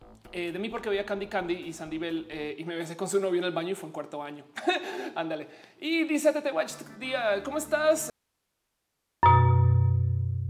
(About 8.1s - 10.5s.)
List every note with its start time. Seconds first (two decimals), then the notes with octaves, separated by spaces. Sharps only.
9.23 F#2 B2